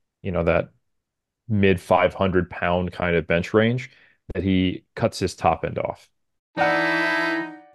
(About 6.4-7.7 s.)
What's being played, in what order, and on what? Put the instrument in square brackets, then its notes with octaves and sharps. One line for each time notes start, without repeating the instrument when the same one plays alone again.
[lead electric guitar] E3 [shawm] D#4 [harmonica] E4 A5 [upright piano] D5 F#5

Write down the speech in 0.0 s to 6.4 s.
you know that mid 500 pound kind of bench range that he cuts his top end off.